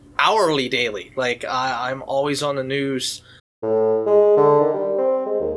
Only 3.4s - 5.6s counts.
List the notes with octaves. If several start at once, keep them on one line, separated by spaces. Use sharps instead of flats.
A2
G#3
D3
D#3
G3
C4
G#3
D#2